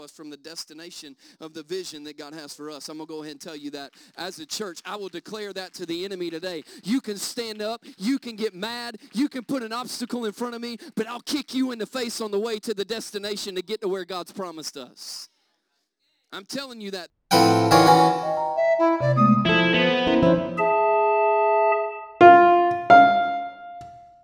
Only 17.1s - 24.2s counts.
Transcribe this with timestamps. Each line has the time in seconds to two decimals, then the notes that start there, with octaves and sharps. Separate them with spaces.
17.31 A2 F3 C4 B4 F#5 G5
17.71 D#3 E3 F4 F#4 C#5 D5
17.86 E3 C#4 F#4
18.23 D#5 G5
18.37 A#5
18.56 E5
18.79 E4
19.00 C3 D5
19.16 G#3 A3 B3 D#6
19.45 F3 E4 A4
19.74 B3 C5
20.07 C#4 E4 A#4 C5
20.23 F3 D4 E4 C5 C#5
20.58 G#4 E5 A5
22.21 F4
22.90 F5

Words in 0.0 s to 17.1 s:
us from the destination of the vision that God has for us. I'm going to go ahead and tell you that. As a church, I will declare that to the enemy today. You can stand up. You can get mad. You can put an obstacle in front of me, but I'll kick you in the face on the way to the destination to get to where God's promised us. I'm telling you that.